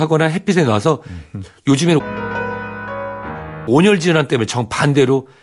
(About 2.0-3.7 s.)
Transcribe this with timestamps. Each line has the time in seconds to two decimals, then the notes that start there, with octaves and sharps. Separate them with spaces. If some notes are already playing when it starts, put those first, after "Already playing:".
Already playing: A#1 G#2 F3 G#3 B3 B4
2.17 A#4
2.31 A#4
2.35 B4
2.88 C#5
3.23 D#2 D#3 A#3